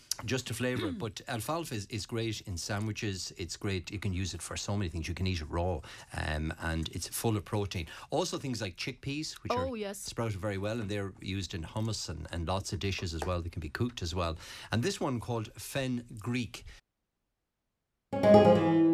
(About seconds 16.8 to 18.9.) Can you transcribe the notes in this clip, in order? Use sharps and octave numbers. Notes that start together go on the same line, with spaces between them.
C#4
G#3
G#4
F3
E3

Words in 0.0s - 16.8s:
just to flavour it. But alfalfa is, is great in sandwiches. It's great. You can use it for so many things. You can eat it raw, um, and it's full of protein. Also, things like chickpeas, which Oh, are yes. sprouted very well, and they're used in hummus and, and lots of dishes as well. They can be cooked as well. And this one called fen Greek,